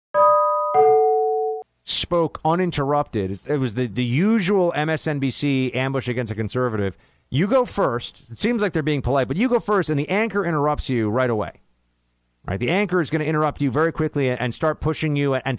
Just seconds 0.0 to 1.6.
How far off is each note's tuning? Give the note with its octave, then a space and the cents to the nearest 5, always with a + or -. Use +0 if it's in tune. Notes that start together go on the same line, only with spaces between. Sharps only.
D5 +20 B5 +0 D#6 +0
A4 +0 F#5 +0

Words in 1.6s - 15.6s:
spoke uninterrupted. It was the the usual MSNBC ambush against a conservative. You go first. It seems like they're being polite, but you go first, and the anchor interrupts you right away. Right, the anchor is going to interrupt you very quickly and start pushing you and